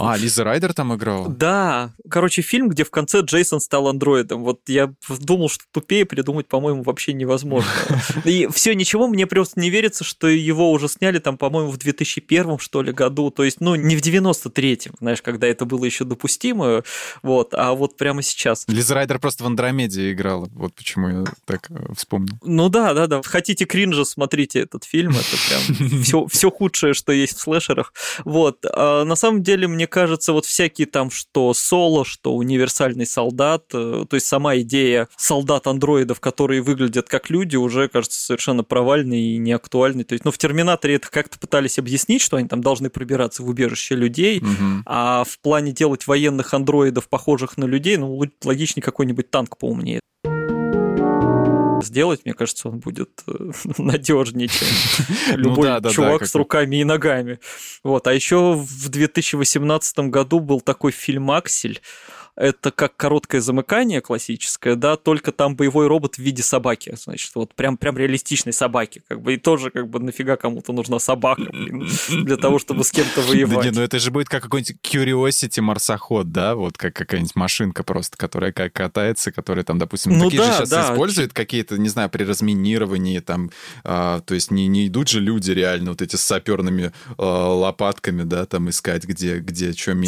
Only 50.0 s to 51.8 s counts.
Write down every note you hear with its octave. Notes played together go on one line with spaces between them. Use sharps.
D#3 A#4
A#3 A#4
F#3 G#4
D4 F#4
B2 D#4
D4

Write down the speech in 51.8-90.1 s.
сделать. Мне кажется, он будет э, надежнее, чем ну любой чувак с руками и ногами. Вот. А еще в 2018 году был такой фильм «Аксель», это как короткое замыкание классическое, да, только там боевой робот в виде собаки, значит, вот прям, прям реалистичной собаки, как бы, и тоже, как бы, нафига кому-то нужна собака, блин, для того, чтобы с кем-то воевать. Да не, ну это же будет как какой-нибудь Curiosity марсоход, да, вот как какая-нибудь машинка просто, которая как катается, которая там, допустим, ну, такие да, же сейчас да. используют какие-то, не знаю, при разминировании там, а, то есть не, не идут же люди реально вот эти с саперными а, лопатками, да, там искать, где, где что мины.